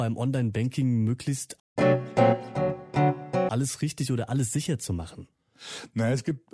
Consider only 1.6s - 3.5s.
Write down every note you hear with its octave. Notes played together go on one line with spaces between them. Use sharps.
C3 F#3 A3 D4
A#2 F#3 A3 C4
D#2 D3 F#3
D2 D3 F#3
F#3 C4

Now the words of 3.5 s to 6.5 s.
alles richtig oder alles sicher zu machen? Naja, es gibt